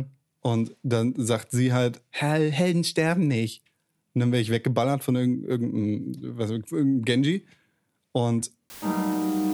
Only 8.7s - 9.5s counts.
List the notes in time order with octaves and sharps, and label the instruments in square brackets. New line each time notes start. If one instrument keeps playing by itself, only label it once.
[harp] F#3 G3 A3 A#3 D#4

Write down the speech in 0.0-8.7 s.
und dann sagt sie halt, Hell, Helden sterben nicht. Und dann werde ich weggeballert von irgendeinem, irgendeinem, Genji und